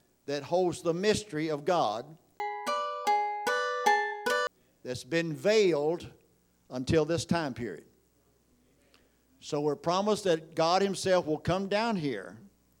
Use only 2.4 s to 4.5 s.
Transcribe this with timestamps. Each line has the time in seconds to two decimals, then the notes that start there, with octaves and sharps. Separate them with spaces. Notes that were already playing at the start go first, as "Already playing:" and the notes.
Already playing: G#4 B5
2.67 B4 D5
3.07 G#4
3.47 B4 D5
3.86 G#4 A5
4.26 B4 D5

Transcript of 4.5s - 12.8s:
that's been veiled until this time period. So, we're promised that God Himself will come down here.